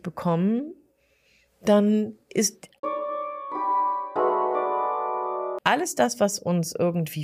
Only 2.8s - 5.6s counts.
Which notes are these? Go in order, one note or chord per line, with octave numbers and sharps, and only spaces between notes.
C#5 D5
G4 B5
G#3 A3 F#4 B4
D5